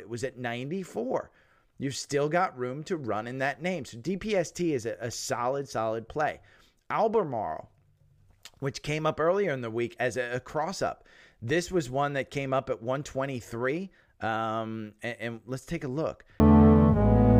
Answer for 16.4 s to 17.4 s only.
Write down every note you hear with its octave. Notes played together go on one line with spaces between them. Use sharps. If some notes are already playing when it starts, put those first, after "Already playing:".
Already playing: E2 D3 A3
A1 A2 G#3 B3